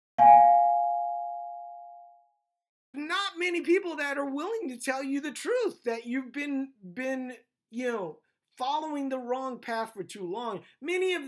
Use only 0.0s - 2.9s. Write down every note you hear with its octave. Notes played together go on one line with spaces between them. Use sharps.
F5 G#5